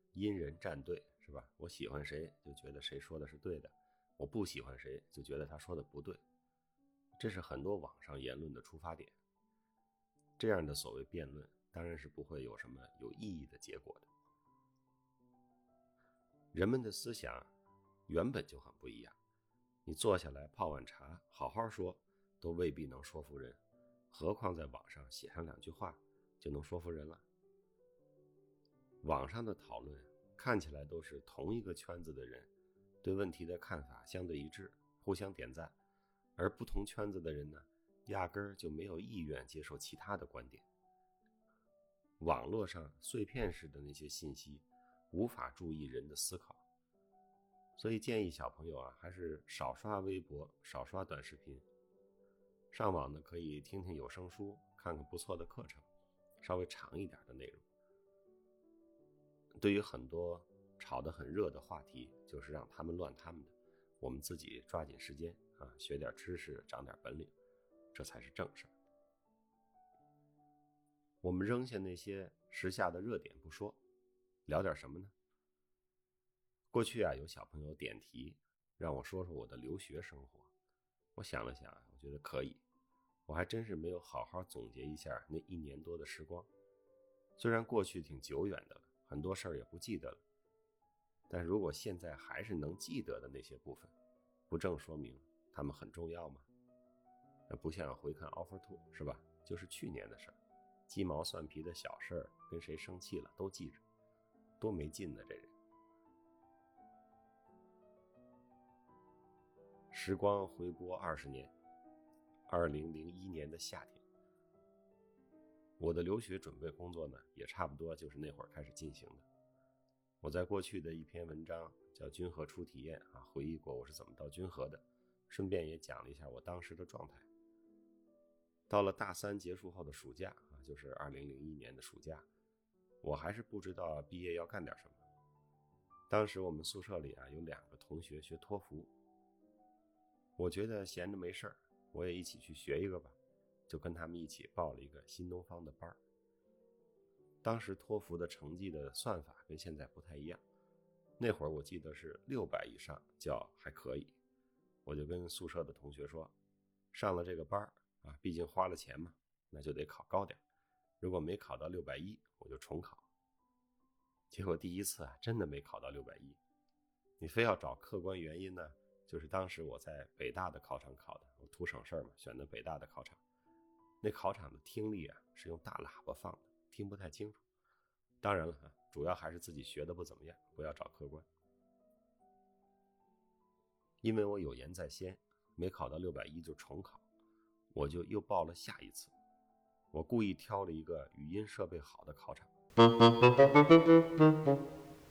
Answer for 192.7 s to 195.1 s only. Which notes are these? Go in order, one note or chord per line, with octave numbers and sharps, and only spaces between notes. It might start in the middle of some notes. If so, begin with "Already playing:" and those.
A#2
A#2
B2
C#3
D3
E3
E3
D#3
C#3